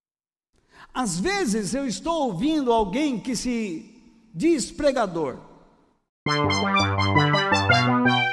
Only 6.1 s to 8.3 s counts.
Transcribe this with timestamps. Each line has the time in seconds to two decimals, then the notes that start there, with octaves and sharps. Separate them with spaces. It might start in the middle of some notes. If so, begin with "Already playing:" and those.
6.26 D3 C6
6.44 G2
6.50 C6
6.62 G3
6.74 D6
6.80 G2
6.98 G2 C6
7.15 D3 B5
7.33 G3 B5
7.51 G2 A5
7.69 B2 F5
7.87 B3
8.05 B2 G5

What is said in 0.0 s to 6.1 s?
Às vezes eu estou ouvindo alguém que se diz pregador.